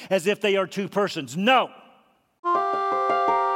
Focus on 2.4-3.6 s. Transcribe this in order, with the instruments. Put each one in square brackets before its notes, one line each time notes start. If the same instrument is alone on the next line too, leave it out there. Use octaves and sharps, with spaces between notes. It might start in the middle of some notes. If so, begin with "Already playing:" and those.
[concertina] F4
[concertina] G4 [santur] F5
[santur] F5
C5
F5
A#4